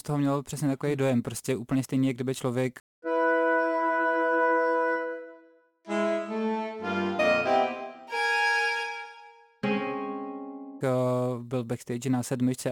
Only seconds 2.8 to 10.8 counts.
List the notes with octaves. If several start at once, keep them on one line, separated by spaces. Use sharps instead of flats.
E4 B4
G#3 E4
A3
G2 A#3 F4
F2 A#2 D3 A#3 D#5
B3 C4 E4 G4
A#4 G#5
G#3 C4 C#4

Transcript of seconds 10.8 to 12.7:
uh, byl backstage na sedmičce